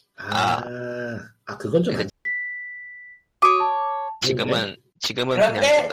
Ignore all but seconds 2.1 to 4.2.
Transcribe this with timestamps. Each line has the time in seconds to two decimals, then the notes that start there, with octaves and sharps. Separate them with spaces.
2.25 B6
3.42 F#4 C#5 D6 D#6 D#7
3.60 A5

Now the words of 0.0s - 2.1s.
아, 아 그건 좀 좋은데.